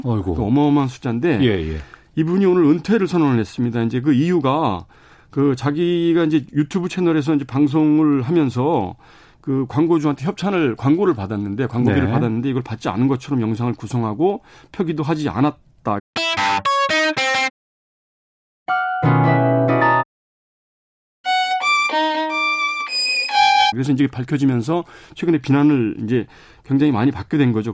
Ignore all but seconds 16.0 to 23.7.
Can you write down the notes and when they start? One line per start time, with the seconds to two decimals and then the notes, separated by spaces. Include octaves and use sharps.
16.17 E4
16.37 G2
16.66 C#5
16.90 D#4
17.18 C4
17.35 C4
18.68 F#5 D6 F6
19.02 B2 D#3 A3 B3 C#4 F4
19.24 E4 G4 B4 E5
19.68 C#4 E4 F#4 A4 D5 D#5
19.81 A5 A#5 D#6 A6
21.26 F#5
21.63 D6
21.92 D#4
22.31 D6
22.89 D#7
23.31 G5 G#5